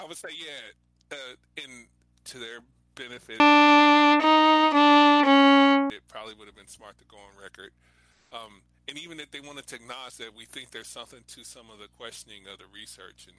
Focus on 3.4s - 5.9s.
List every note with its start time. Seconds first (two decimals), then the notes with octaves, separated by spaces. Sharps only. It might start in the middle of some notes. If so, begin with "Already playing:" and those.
Already playing: D4
4.22 D#4
4.74 D4
5.26 C#4